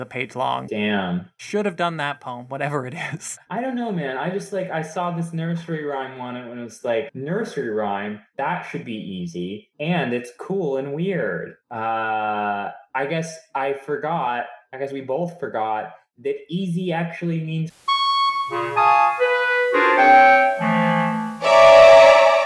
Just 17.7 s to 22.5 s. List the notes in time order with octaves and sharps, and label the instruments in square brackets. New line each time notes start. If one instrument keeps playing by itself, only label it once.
[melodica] C#6
[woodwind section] A#2 C#3
F5 G#5 A5 C#6 D#6
B4
D4 F4 F#4 G#4 A#4 C5
C4 C#5 E5 G5
E3 F3 A3
[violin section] C#5 D5 E5 G#5 A#5 D6